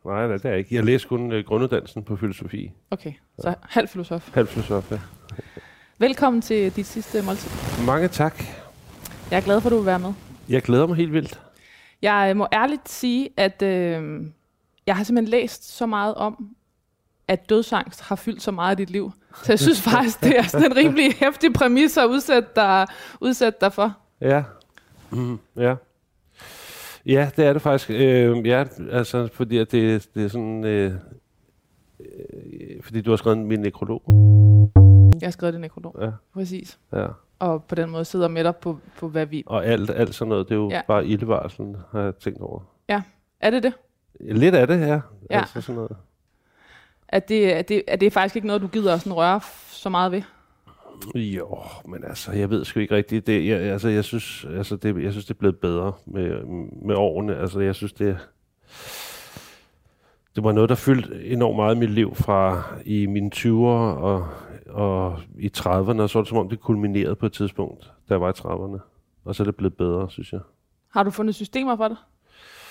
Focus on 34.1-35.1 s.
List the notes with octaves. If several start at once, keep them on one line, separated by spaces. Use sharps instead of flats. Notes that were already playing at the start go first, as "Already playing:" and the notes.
Already playing: G#2
G2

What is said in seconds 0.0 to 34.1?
Nej, det er jeg ikke. Jeg læste kun uh, grunduddannelsen på filosofi. Okay, så halv filosof. Halv filosof, ja. Velkommen til dit sidste måltid. Mange tak. Jeg er glad for, at du vil være med. Jeg glæder mig helt vildt. Jeg må ærligt sige, at øh, jeg har simpelthen læst så meget om, at dødsangst har fyldt så meget i dit liv. Så jeg synes faktisk, det er sådan en rimelig hæftig præmis at udsætte dig, udsætte dig for. Ja. Mm, ja. Ja, det er det faktisk. Øh, ja, altså, fordi at det, det er sådan... Øh, øh, fordi du har skrevet min nekrolog.